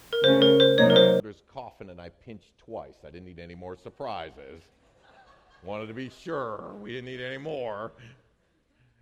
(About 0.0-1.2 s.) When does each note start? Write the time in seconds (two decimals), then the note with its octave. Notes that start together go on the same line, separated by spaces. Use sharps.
0.13 A#4
0.23 C#3 A3 C#4 C5
0.42 A#4
0.60 C5
0.78 C3 F#3 A#3 D#4 C#5
0.90 A#4
0.96 C5